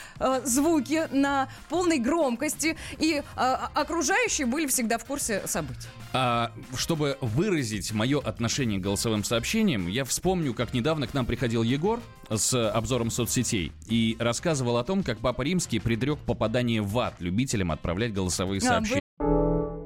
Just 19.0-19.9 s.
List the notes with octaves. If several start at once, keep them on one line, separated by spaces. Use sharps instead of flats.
E1 E3 D4 G#4 A4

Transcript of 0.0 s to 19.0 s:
э, звуке, на полной громкости. И э, окружающие были всегда в курсе событий. А, чтобы выразить мое отношение к голосовым сообщениям, я вспомню, как недавно к нам приходил Егор с обзором соцсетей и рассказывал о том, как Папа Римский предрек попадание в ад любителям отправлять голосовые А, сообщения.